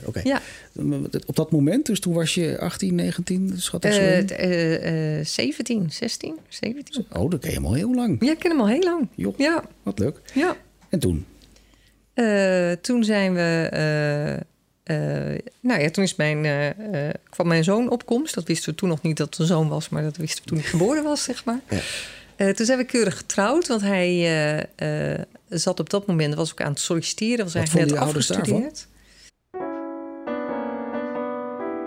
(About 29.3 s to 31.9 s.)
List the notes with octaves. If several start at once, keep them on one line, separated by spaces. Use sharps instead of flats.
F#4
C#4 E4
B3 D4
A#3 C#4
B3 D4
B3 D4
E4 G4